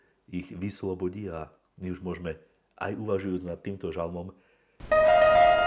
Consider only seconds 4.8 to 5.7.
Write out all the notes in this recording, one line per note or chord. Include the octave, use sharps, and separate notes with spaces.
D#5
F5
D#5
F5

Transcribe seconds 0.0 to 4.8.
ich vyslobodí a my už môžeme aj uvažujúc nad týmto žalmom